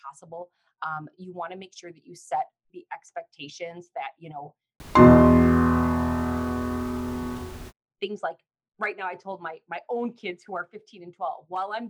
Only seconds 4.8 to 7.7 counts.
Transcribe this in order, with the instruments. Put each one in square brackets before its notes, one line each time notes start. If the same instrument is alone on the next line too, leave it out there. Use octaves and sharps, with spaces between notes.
[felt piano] E2 B2 C6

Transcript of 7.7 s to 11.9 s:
things like right now I told my my own kids who are 15 and 12, while I'm